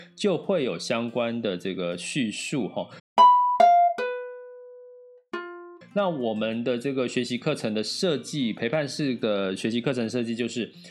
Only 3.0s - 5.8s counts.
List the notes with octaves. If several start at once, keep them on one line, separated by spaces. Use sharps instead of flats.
B5
F5
B4
F4